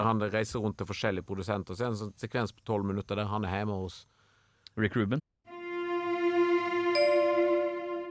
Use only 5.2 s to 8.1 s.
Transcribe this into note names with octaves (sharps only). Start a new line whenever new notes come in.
F4
D5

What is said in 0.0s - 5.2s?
han reiser rundt til forskjellige produsenter. Så er det en sånn sekvens på tolv minutter der han er hjemme hos Rick Rubin.